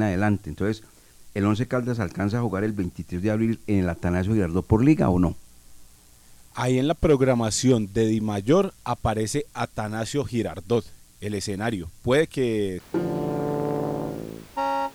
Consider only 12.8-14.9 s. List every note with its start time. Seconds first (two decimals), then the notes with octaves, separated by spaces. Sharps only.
12.94 A1 D3 F3
14.57 C#4 A#5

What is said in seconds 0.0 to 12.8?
adelante. Entonces, ¿el Once Caldas alcanza a jugar el 23 de abril en el Atanasio Girardot por liga o no? Ahí en la programación de Di Mayor aparece Atanasio Girardot, el escenario. Puede que